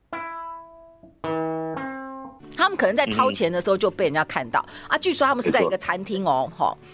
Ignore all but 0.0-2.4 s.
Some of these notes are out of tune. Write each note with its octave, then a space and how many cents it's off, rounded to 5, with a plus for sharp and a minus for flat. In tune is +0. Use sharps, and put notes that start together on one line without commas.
E4 +10
E3 -45
C4 +30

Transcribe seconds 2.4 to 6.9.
他们可能在掏钱的时候就被人家看到啊。据说他们是在一个餐厅哦，哈，